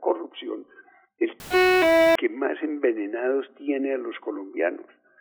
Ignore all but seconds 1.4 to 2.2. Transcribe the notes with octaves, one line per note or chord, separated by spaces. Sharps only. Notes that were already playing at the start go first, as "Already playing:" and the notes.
F#4
E4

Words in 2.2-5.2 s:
que más envenenados tiene a los colombianos